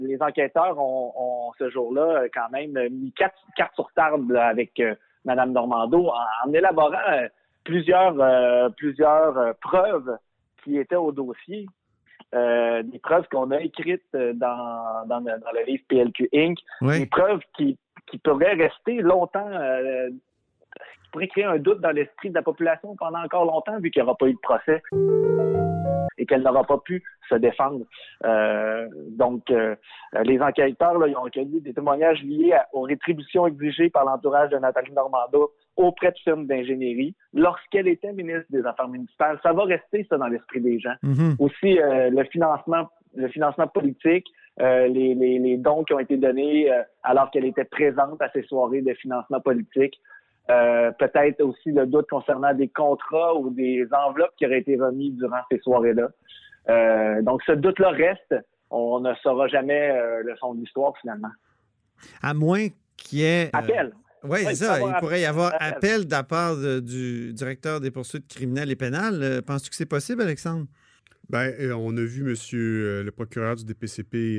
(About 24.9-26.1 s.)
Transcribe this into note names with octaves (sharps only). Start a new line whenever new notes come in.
A2 E3 G4
A4
A2 E3 A#4
E5
G2 E3 F5
E3 C#5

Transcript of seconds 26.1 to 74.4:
et qu'elle n'aura pas pu se défendre. Euh, donc, euh, les enquêteurs, là, ils ont recueilli des témoignages liés aux rétributions exigées par l'entourage de Nathalie Normando auprès de firmes d'ingénierie lorsqu'elle était ministre des Affaires municipales. Ça va rester ça dans l'esprit des gens. Mm-hmm. Aussi, euh, le financement, le financement politique, les, les, les, dons qui ont été donnés alors qu'elle était présente à ces soirées de financement politique. Euh, peut-être aussi le doute concernant des contrats ou des enveloppes qui auraient été remises durant ces soirées-là. Euh, donc, ce doute-là reste. On ne saura jamais euh, le fond de l'histoire, finalement. À moins qu'il y ait... Appel. Oui, c'est ça. Il pourrait y avoir appel, de la part du directeur des poursuites criminelles et pénales. Penses-tu que c'est possible, Alexandre? Ben, euh, on a vu monsieur euh, le procureur du DPCP